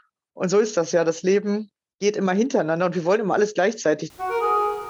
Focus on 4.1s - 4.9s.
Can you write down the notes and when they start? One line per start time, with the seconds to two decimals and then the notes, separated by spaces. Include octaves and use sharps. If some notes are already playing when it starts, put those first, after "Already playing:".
4.19 F#4
4.30 A#4
4.41 G#4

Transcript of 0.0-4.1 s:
Und so ist das ja. Das Leben geht immer hintereinander und wir wollen immer alles gleichzeitig.